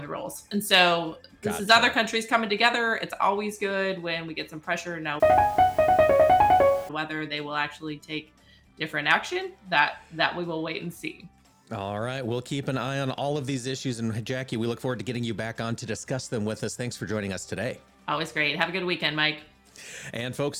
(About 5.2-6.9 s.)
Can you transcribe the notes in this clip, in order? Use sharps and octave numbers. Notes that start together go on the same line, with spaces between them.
D#5
F#5
G#5
F#5
D#5
F#5
D#5
C#5
D#5
F#5
G#5
F#5
C#5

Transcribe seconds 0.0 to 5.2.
the rules. And so this gotcha. is other countries coming together. It's always good when we get some pressure. Now